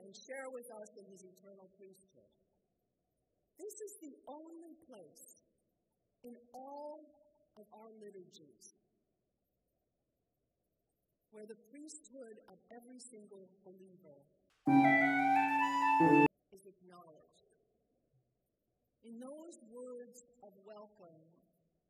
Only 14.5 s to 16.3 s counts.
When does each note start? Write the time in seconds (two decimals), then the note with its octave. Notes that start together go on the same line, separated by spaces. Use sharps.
14.67 C#3 G5
14.84 E5
15.01 F#5
15.19 G5
15.36 A5
15.49 A5
15.60 B5
15.82 A5
16.00 E3
16.06 D3